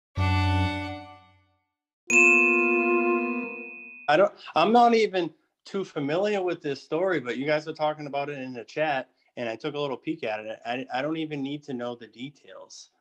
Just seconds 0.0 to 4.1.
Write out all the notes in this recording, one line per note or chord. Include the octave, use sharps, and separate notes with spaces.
F#2 D4 F#5
A#3 B3 F4 D#7 E7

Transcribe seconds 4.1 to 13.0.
i don't i'm not even too familiar with this story but you guys are talking about it in the chat and i took a little peek at it i, I don't even need to know the details